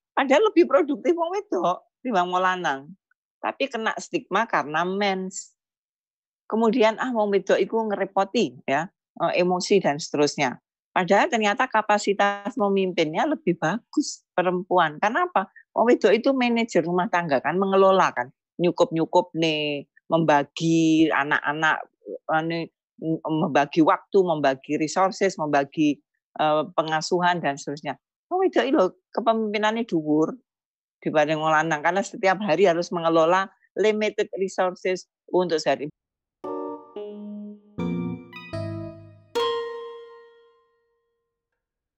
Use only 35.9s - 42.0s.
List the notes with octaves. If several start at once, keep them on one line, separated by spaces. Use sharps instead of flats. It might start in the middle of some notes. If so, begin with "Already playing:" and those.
D4 F#4 A#4 C#5
G#3
F2 A#2 B3 A#4 D6
B5 D#6
G#1 E4 D#5
A#4 C6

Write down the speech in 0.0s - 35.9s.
Padahal lebih produktif wong wedok dibanding wong lanang. Tapi kena stigma karena mens. Kemudian ah wong wedok itu ngerepoti ya, eh, emosi dan seterusnya. Padahal ternyata kapasitas memimpinnya lebih bagus perempuan. Karena apa? Oh, itu itu manajer rumah tangga kan, mengelola kan, nyukup-nyukup nih, membagi anak-anak, membagi waktu, membagi resources, membagi uh, pengasuhan dan seterusnya. Oh, itu itu kepemimpinannya dhuwur dibanding lanang karena setiap hari harus mengelola limited resources untuk sehari.